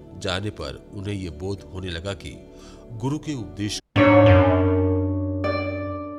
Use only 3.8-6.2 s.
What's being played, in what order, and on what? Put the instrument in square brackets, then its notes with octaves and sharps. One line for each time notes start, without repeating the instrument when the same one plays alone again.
[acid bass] G#2 [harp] D4 C#5
[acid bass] F#2
[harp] D5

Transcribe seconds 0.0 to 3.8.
जाने पर उन्हें यह बोध होने लगा कि गुरु के उपदेश